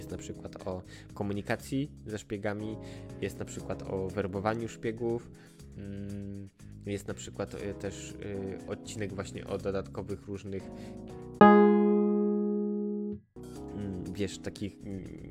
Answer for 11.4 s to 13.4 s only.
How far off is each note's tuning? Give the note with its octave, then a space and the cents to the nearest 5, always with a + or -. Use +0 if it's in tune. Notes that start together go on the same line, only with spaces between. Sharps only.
G#3 -15 F4 +0 G#4 +0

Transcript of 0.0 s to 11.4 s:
Jest na przykład o komunikacji ze szpiegami, jest na przykład o werbowaniu szpiegów, Mm, jest na przykład też odcinek właśnie o dodatkowych różnych